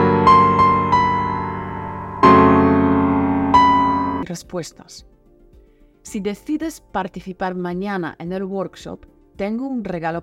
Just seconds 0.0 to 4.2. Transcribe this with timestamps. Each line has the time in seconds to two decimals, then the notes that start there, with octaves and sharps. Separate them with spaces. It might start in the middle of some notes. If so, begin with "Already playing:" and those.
Already playing: G2 D3 F#3 A#3 B5
0.27 C6
0.59 C6
0.92 B5
2.23 F2 C#3 F#3 A3 C6
3.54 B5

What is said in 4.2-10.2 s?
y respuestas. Si decides participar mañana en el workshop, tengo un regalo